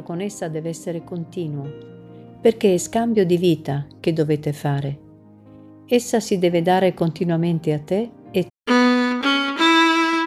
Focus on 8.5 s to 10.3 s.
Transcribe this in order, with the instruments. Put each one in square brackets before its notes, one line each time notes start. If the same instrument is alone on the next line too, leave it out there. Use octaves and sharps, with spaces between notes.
[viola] B3
C#4
E4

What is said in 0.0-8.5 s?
con essa deve essere continuo, perché è scambio di vita che dovete fare. Essa si deve dare continuamente a te e